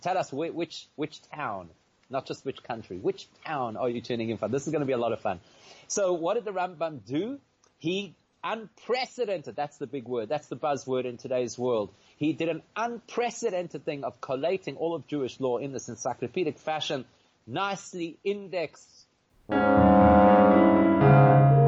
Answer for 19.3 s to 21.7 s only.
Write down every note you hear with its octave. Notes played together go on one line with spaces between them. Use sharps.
G#2 C#4
G2
G2
C#4
E4
E4
G#2 C#3
C#3
A#3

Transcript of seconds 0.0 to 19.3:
tell us which, which, which town, not just which country, which town are you tuning in from? This is going to be a lot of fun. So what did the Rambam do? He unprecedented, that's the big word, that's the buzzword in today's world. He did an unprecedented thing of collating all of Jewish law in this encyclopedic fashion, nicely indexed,